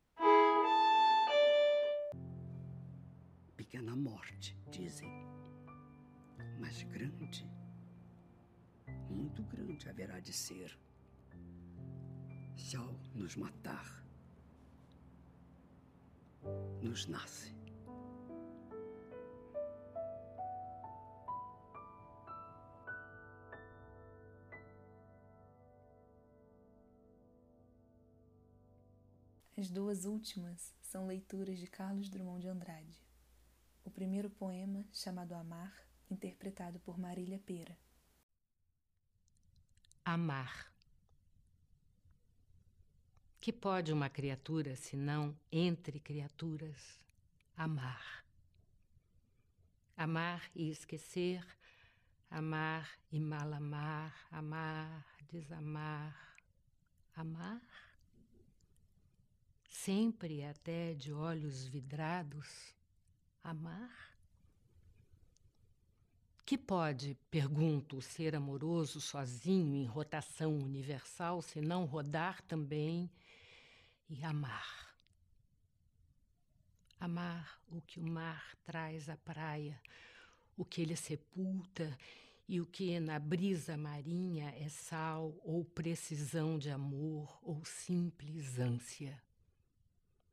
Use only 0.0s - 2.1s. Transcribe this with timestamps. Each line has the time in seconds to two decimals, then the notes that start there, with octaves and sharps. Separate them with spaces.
0.19 E4 G#4
0.64 A5
1.29 D5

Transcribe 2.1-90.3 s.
Pequena morte, dizem, mas grande muito grande haverá de ser se ao nos matar, nos nasce. As duas últimas são leituras de Carlos Drummond de Andrade. O primeiro poema, chamado Amar, interpretado por Marília Pera. Amar. Que pode uma criatura, senão entre criaturas, amar? Amar e esquecer, amar e mal amar, amar, desamar, amar? Sempre até de olhos vidrados, amar? Que pode, pergunto, ser amoroso sozinho em rotação universal, se não rodar também e amar? Amar o que o mar traz à praia, o que ele sepulta e o que na brisa marinha é sal ou precisão de amor ou simples ânsia.